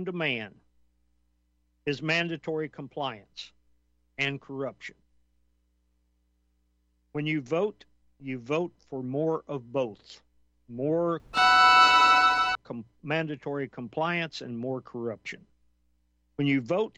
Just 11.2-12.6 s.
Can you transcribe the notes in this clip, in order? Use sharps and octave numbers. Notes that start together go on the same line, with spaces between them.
F#5 B5 E6